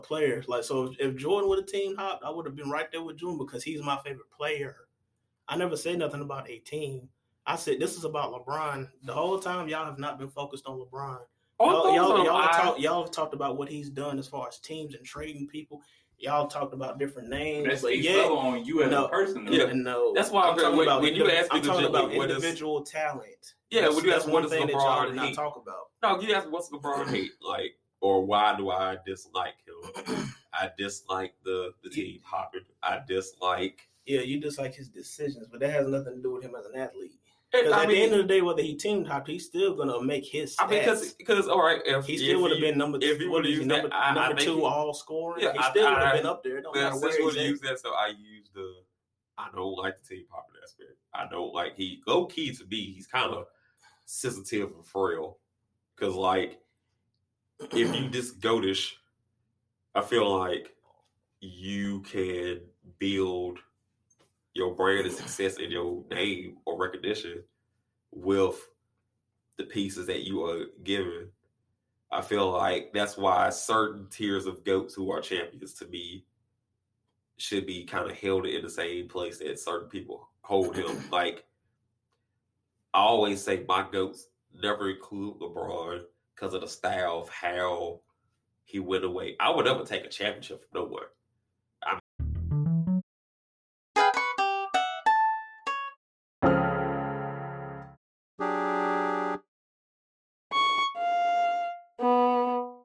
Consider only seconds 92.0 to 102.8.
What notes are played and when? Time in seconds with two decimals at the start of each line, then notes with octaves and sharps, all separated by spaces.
92.20 D1
92.35 E1
92.51 D3
92.66 E3
92.87 F#3
93.96 G#4 B4 F5 G5
94.14 B4 C#6
94.38 G4
94.74 E5 F#5
95.06 A5
95.67 C#5
96.42 C#2 C#3 F3 A4 D#6 F6
98.40 F#3 D4 G4 G#4
100.53 C#6
100.97 F5
102.01 B3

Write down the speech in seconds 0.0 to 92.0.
player. Like so, if, if Jordan would have team hopped, I would have been right there with Jordan because he's my favorite player. I never said nothing about a team. I said this is about LeBron. The whole time y'all have not been focused on LeBron. Y'all, y'all, y'all talk, y'all have talked about what he's done as far as teams and trading people. Y'all talked about different names, That but speaks yeah, on you as No. a person. though. Yeah. no, That's why I'm talking when- about when you indi- ask me I'm talking about what is- individual talent. Yeah, that's, when you that's ask one what is thing that y'all LeBron did not talk about. No, you ask what's LeBron hate like, or why do I dislike him? I dislike the the team hopping. I dislike. Yeah, you dislike his decisions, but that has nothing to do with him as an athlete. Because at mean, the end of the day, whether he teamed hopped, he's still gonna make his stats. I mean, because because all right, if he still would have been number if you would've is number, I- I number think two he- all scoring. Yeah, he I- still would have been up there. It don't matter where he's use that, so I use the. I don't like the team popping aspect. I don't like he low key to me. He's kind of sensitive and frail because like if you just goatish, I feel like you can build your brand and success and your name or recognition with the pieces that you are given. I feel like that's why certain tiers of goats who are champions to me should be kind of held in the same place that certain people hold him. like I always say, my goats never include LeBron because of the style of how he went away. I would never take a championship from no one. I'm